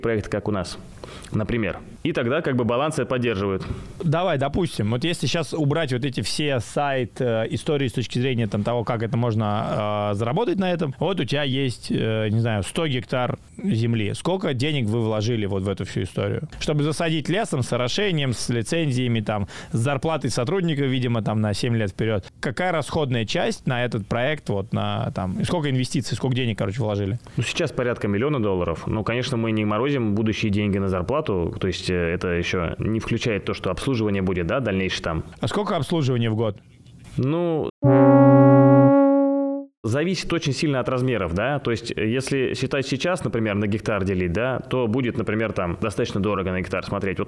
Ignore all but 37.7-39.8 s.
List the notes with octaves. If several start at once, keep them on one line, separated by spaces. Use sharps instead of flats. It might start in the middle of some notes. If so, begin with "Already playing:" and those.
C3 C#4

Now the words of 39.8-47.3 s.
зависит очень сильно от размеров, да. То есть, если считать сейчас, например, на гектар делить, да, то будет, например, там достаточно дорого на гектар смотреть. Вот